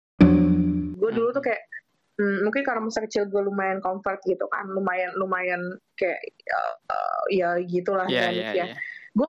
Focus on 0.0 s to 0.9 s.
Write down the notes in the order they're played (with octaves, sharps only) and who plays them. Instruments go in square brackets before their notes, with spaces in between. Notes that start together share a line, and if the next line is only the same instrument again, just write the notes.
[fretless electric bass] E2 F3 F#3 D4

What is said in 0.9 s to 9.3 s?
Gue dulu tuh kayak hmm, mungkin karena masa kecil gue lumayan comfort gitu kan lumayan lumayan kayak eh, eh, ya gitulah Ya dan ya ya. ya.